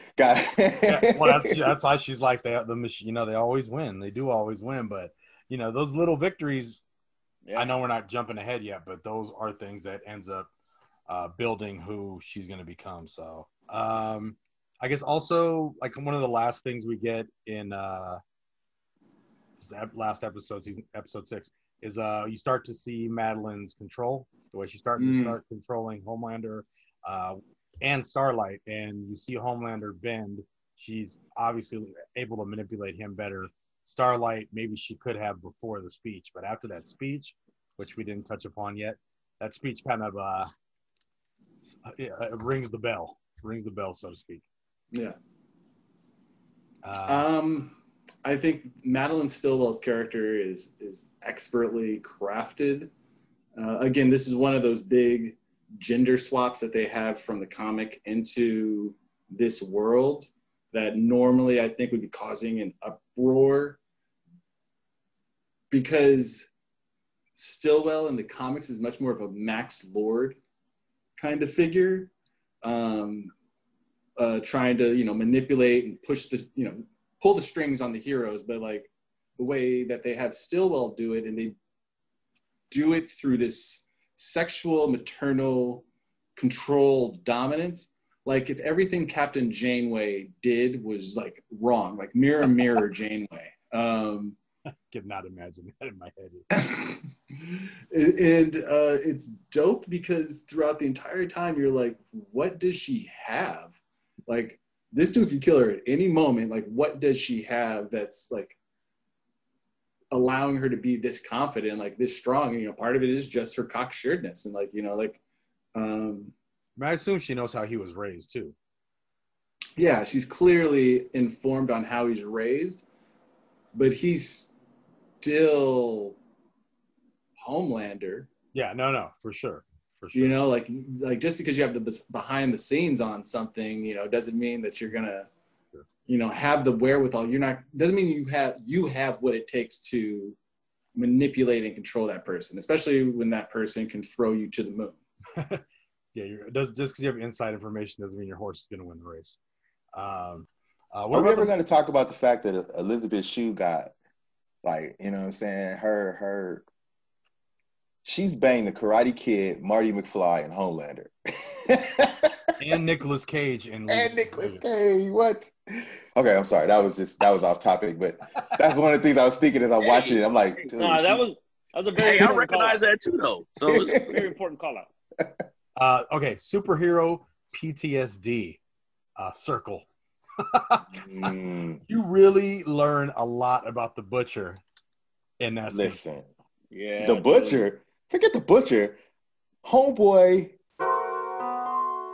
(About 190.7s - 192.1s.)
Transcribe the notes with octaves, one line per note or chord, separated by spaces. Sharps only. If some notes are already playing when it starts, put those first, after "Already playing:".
A3 F#4 A#4 C5
B3 B5
C6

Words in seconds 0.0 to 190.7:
Got yeah, well, that's that's why she's like they the mach- you know they always win. They do always win, but you know those little victories. Yeah. I know we're not jumping ahead yet, but those are things that ends up uh, building who she's going to become. So, um, I guess also like one of the last things we get in uh, last episode, season episode six, is uh, you start to see Madeline's control, the way she's starting to Mm. start controlling Homelander uh, and Starlight, and you see Homelander bend. She's obviously able to manipulate him better. Starlight, maybe she could have before the speech, but after that speech, which we didn't touch upon yet, that speech kind of uh, rings the bell, rings the bell, so to speak. Yeah. Uh, Um, I think Madeline Stillwell's character is is expertly crafted. Uh, again, this is one of those big gender swaps that they have from the comic into this world that normally I think would be causing an uproar because Stillwell in the comics is much more of a Max Lord kind of figure. Um, uh, trying to you know manipulate and push the you know pull the strings on the heroes, but like the way that they have Stillwell do it, and they do it through this sexual maternal control dominance. Like if everything Captain Janeway did was like wrong, like mirror mirror Janeway. Um, cannot imagine that in my head. and uh, it's dope because throughout the entire time you're like, what does she have? Like this dude could kill her at any moment. Like what does she have that's like allowing her to be this confident, like this strong? And, you know, part of it is just her cocksuredness and like you know, like um, I, assume she knows how he was raised too. yeah, she's clearly informed on how he's raised, but he's still Homelander. Yeah, no, no, for sure, for sure. you know like like just because you have the behind the scenes on something you know doesn't mean that you're gonna Sure. you know have the wherewithal you're not doesn't mean you have you have what it takes to manipulate and control that person especially when that person can throw you to the moon yeah, you're, it does just because you have inside information doesn't mean your horse is going to win the race. Um, uh, what Are we ever the- going to talk about the fact that Elizabeth Shue got, like, you know what I'm saying? Her, her, she's banged the Karate Kid, Marty McFly, and Homelander. and Nicolas Cage and and Nicolas Cage. What? Okay, I'm sorry. That was just that was off topic, but that's one of the things I was thinking as I'm watching it. I'm like, dude, no, that was that was a very Hey, I recognize that too, though. So it's, Very important call out. Uh, okay, superhero PTSD uh, circle. Mm, you really learn a lot about the butcher in that scene. listen, Yeah, the dude. butcher. Forget the butcher. Homeboy